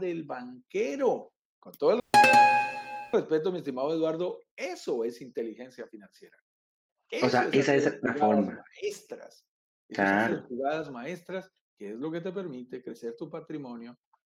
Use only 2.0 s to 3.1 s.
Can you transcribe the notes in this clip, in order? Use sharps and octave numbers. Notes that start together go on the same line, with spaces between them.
G#5
C5
G#5